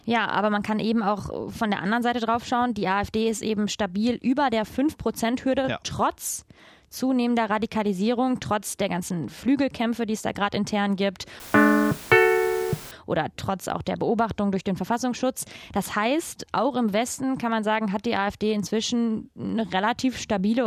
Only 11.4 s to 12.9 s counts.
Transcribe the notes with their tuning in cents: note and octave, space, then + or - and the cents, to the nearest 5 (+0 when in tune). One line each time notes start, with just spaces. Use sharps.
G#3 +45 D4 +0
F#4 +0 A4 +10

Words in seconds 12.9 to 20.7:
oder trotz auch der Beobachtung durch den Verfassungsschutz. Das heißt, auch im Westen kann man sagen, hat die AfD inzwischen eine relativ stabile